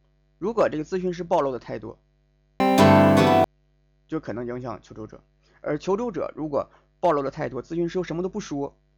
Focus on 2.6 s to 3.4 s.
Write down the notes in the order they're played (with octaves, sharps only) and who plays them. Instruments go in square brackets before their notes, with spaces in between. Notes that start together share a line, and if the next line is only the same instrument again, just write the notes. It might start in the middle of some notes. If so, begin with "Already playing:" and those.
Already playing: [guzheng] G3 C4
G2 D3 A3 E4
E3 G3 B3 F#4
E4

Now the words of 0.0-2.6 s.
如果这个咨询师暴露的太多，